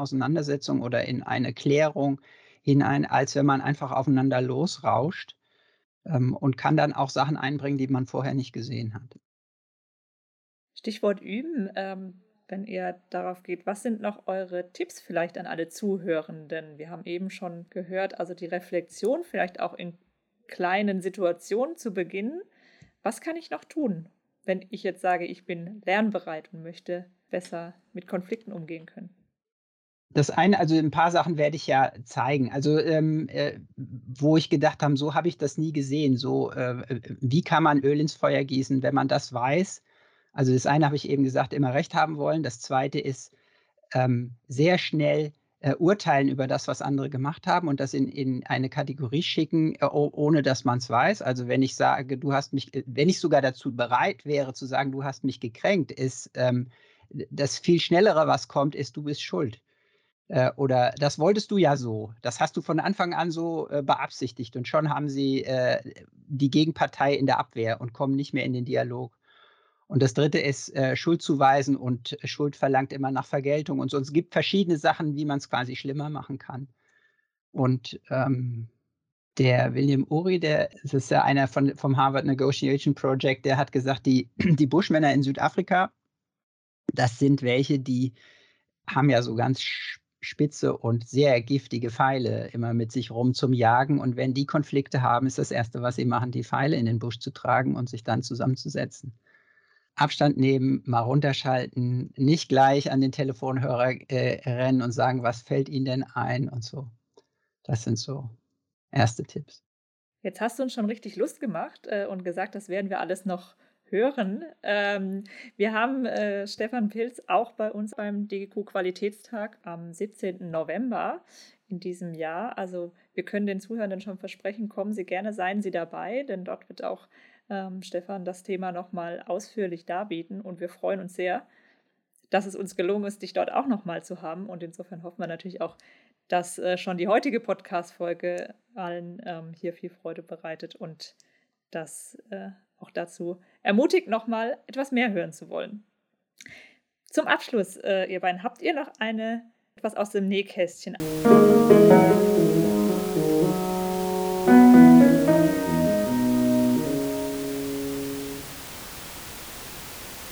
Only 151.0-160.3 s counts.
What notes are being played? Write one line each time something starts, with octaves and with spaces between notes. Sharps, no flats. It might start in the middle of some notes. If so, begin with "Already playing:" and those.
Already playing: D#3
A#3
D#3 G#3
A#3
E3 G#3
F#3
F#3 G#3
E3
D#3
E3
G#2
F#3
D#3
F#3
F#3 B3
E3 B3
D#3 C#4
E3
D#3
E3 D#4
F#2
E2
G#2
B2
D#3
C#3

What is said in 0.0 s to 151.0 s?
Auseinandersetzung oder in eine Klärung hinein, als wenn man einfach aufeinander losrauscht ähm, und kann dann auch Sachen einbringen, die man vorher nicht gesehen hat. Stichwort üben, ähm, wenn ihr darauf geht, was sind noch eure Tipps vielleicht an alle Zuhörenden? Wir haben eben schon gehört, also die Reflexion vielleicht auch in kleinen Situationen zu beginnen. Was kann ich noch tun, wenn ich jetzt sage, ich bin lernbereit und möchte besser mit Konflikten umgehen können? Das eine, also ein paar Sachen werde ich ja zeigen. Also ähm, äh, wo ich gedacht habe, so habe ich das nie gesehen. So, äh, wie kann man Öl ins Feuer gießen, wenn man das weiß? Also das eine habe ich eben gesagt, immer recht haben wollen. Das zweite ist ähm, sehr schnell äh, urteilen über das, was andere gemacht haben und das in, in eine Kategorie schicken, äh, ohne dass man es weiß. Also wenn ich sage, du hast mich, äh, wenn ich sogar dazu bereit wäre zu sagen, du hast mich gekränkt, ist ähm, das viel schnellere, was kommt, ist, du bist schuld. Äh, oder das wolltest du ja so. Das hast du von Anfang an so äh, beabsichtigt. Und schon haben sie äh, die Gegenpartei in der Abwehr und kommen nicht mehr in den Dialog. Und das dritte ist äh, Schuld zuweisen und Schuld verlangt immer nach Vergeltung und so. Es gibt verschiedene Sachen, wie man es quasi schlimmer machen kann. Und ähm, der William Uri, der das ist ja einer von, vom Harvard Negotiation Project, der hat gesagt, die, die Buschmänner in Südafrika, das sind welche, die haben ja so ganz spitze und sehr giftige Pfeile immer mit sich rum zum Jagen. Und wenn die Konflikte haben, ist das Erste, was sie machen, die Pfeile in den Busch zu tragen und sich dann zusammenzusetzen. Abstand nehmen, mal runterschalten, nicht gleich an den Telefonhörer äh, rennen und sagen, was fällt Ihnen denn ein und so. Das sind so erste Tipps. Jetzt hast du uns schon richtig Lust gemacht äh, und gesagt, das werden wir alles noch hören. Ähm, wir haben äh, Stefan Pilz auch bei uns beim DGQ Qualitätstag am 17. November in diesem Jahr. Also wir können den Zuhörenden schon versprechen, kommen Sie gerne, seien Sie dabei, denn dort wird auch ähm, Stefan das Thema nochmal ausführlich darbieten. Und wir freuen uns sehr, dass es uns gelungen ist, dich dort auch nochmal zu haben. Und insofern hoffen wir natürlich auch, dass äh, schon die heutige Podcast-Folge allen ähm, hier viel Freude bereitet und das äh, auch dazu ermutigt, nochmal etwas mehr hören zu wollen. Zum Abschluss, äh, ihr beiden, habt ihr noch eine, etwas aus dem Nähkästchen,